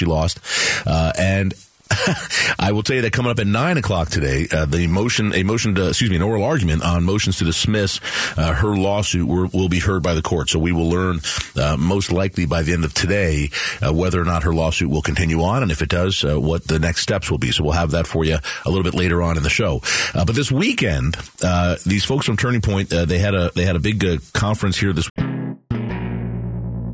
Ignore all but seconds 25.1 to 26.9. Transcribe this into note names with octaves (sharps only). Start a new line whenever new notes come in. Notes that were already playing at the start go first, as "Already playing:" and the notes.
C3 E3 G#3
A#2 G#3
A#1 A#2 F#3